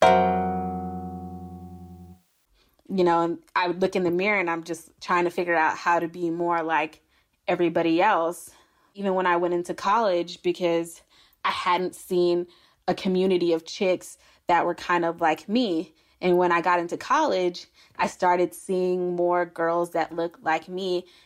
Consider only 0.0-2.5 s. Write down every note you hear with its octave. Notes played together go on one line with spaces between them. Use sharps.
F2 F#3 A#4 C5 E5 F#5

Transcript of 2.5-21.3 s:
you know, I would look in the mirror and I'm just trying to figure out how to be more like everybody else. Even when I went into college, because I hadn't seen a community of chicks that were kind of like me. And when I got into college, I started seeing more girls that looked like me.